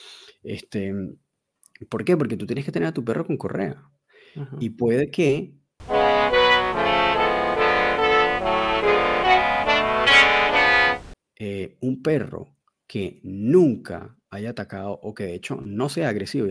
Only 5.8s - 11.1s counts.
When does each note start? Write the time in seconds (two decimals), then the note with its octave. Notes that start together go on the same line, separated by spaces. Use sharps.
5.89 C#3 G#3 B3
6.31 B2 F#3 B3 B4
6.73 C#3 F3 A3
7.14 A2 F3 G#3 B3 A4
7.55 D3 F3 G#3 B3 A4
7.97 D3 F3 B3 A4
8.39 A2 F#3 A3
8.81 D3 F3 G#3 B3 G#4
9.22 C#3 G#3 B3 F#4
9.64 B2 A3 D4
10.06 D3 G#3 B3 C#4
10.47 C#3 F3 B3 D4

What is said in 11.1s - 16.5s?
eh, un perro que nunca haya atacado o que de hecho no sea agresivo, y